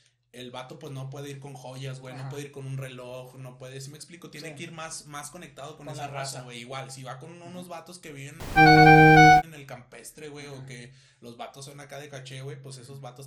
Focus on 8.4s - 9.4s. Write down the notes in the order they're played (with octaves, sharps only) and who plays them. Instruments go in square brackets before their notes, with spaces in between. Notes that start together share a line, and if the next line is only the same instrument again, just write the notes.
[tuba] D#3 [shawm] G5
[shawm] F#5
F#5
G5
G5
F#5